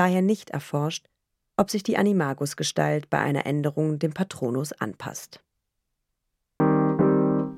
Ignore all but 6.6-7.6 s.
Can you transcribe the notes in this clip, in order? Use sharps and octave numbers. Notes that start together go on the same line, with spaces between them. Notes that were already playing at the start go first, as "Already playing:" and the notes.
Already playing: D#3 G3 C4 G4
D#3 G3 C4 G4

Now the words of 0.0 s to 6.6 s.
daher nicht erforscht, ob sich die Animagus-Gestalt bei einer Änderung dem Patronus anpasst.